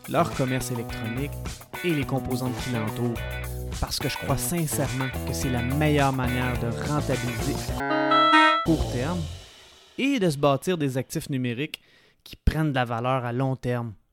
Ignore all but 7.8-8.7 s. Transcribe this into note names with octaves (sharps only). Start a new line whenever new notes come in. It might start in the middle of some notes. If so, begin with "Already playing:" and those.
Already playing: C#3
D#4
E5
D#4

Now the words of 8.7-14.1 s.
court terme et de se bâtir des actifs numériques qui prennent de la valeur à long terme.